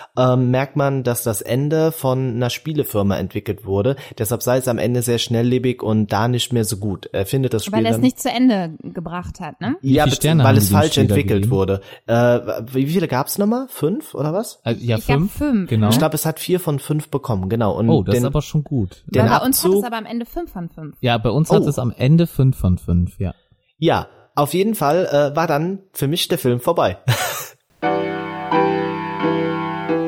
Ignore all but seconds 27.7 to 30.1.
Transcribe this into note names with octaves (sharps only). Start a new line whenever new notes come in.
G2 E3 D5 F#5
G2 E3 G5 B5
G2 E3
E3